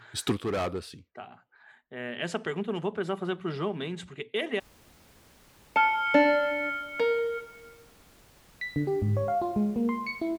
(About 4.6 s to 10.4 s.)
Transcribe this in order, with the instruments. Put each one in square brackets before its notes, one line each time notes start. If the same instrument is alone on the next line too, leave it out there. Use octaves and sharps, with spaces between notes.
[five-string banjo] A5 [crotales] F6 C#7
[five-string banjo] D4
A#4
[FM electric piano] B6
D3
G4
G#2
C#5
F5
F4
G#3
A#3
C6
C#7
E4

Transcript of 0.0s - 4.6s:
Estruturado assim. Tá. É, essa pergunta eu não vou precisar fazer para o João Mendes, porque ele é